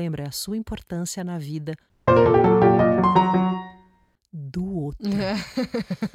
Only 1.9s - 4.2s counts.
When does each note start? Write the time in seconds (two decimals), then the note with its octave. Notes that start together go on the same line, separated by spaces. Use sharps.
2.07 A#2 C5
2.16 A#4
2.26 A#2 A4
2.34 G4
2.44 F#3 A4
2.62 A#2 G4
2.79 A#2 D#5
2.98 F#3
3.04 C6
3.15 F#3 A#5
3.34 F#3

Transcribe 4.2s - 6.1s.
do outro. É.